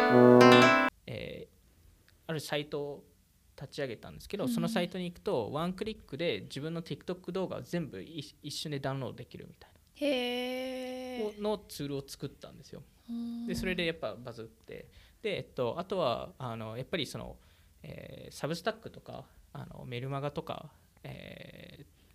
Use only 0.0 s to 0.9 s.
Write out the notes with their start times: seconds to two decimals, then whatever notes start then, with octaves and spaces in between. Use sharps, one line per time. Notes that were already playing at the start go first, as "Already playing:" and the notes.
Already playing: A3 B3 D4
0.11 B2
0.41 C4
0.52 D4
0.62 E4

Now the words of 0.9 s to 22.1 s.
えーあるサイトを立ち上げたんですけど、うん。そのサイトに行くとワンクリックで自分の TikTok 動画を全部一一瞬でダウンロードできるみたいなのツールを作ったんですよ。でそれでやっぱバズって。で、えっと、あとはあのやっぱりその、えーサブスタックとかあのメルマガとか、えー